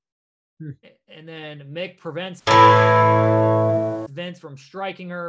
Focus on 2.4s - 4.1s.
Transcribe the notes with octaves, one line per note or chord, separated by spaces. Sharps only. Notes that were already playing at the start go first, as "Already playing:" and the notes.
A2 E3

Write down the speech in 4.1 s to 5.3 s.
Vince from striking her.